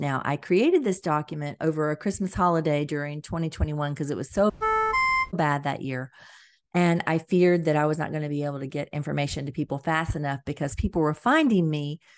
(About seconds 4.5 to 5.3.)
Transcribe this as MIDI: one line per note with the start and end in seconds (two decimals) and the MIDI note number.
4.62 4.91 69
4.93 5.22 84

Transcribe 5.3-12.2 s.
bad that year. And I feared that I was not going to be able to get information to people fast enough because people were finding me